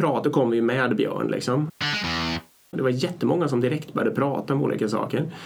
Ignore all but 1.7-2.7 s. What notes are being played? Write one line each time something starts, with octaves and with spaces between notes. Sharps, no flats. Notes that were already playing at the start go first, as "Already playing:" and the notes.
D3
G#3
E2